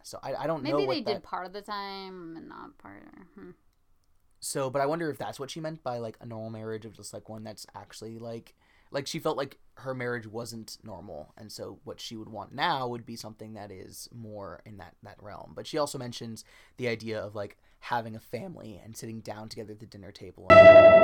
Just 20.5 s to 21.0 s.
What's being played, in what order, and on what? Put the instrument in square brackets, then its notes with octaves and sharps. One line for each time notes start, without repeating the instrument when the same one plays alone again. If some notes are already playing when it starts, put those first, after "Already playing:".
Already playing: [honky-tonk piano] E5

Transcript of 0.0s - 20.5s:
So I, I don't know Maybe they that. did part of the time and not part. Or, hmm. So, but I wonder if that's what she meant by like a normal marriage of just like one that's actually like like she felt like her marriage wasn't normal, and so what she would want now would be something that is more in that that realm. But she also mentions the idea of like having a family and sitting down together at the dinner table